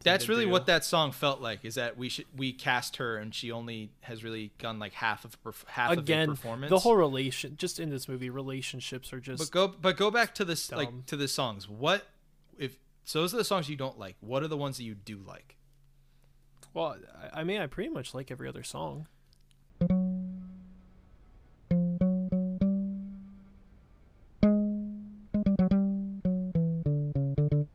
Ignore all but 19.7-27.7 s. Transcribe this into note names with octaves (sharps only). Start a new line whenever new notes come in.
F3
F#3
F3
F#3
F#3
G3
G#3
G#3
G3
F#3
G3
F#3
E3
D3
C#3
D3
D3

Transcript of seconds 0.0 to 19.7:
That's really do." what that song felt like. Is that we should we cast her and she only has really done like half of perf- half Again, of a performance. the whole relation, just in this movie, relationships are just. But go but go back to this Dumb. like to the songs. What if so those are the songs you don't like. What are the ones that you do like? well, I- I mean, I pretty much like every other song.